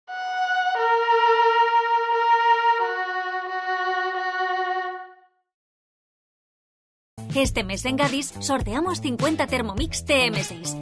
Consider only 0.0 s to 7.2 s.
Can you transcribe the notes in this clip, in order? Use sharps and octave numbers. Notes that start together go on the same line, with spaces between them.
F#5
A#4
A#4
F#4
F#4
F#4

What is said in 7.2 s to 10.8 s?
Este mes en Gadis sorteamos 50 Thermomix TM6.